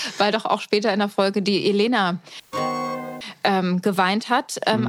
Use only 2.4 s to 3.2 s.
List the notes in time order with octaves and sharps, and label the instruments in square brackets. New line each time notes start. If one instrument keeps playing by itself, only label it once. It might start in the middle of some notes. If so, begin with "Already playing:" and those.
[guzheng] D#3 F#3 D#4 [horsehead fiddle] B3 [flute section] C5 [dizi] C#6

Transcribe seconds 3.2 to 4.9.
ähm, geweint hat, ähm, Mhm.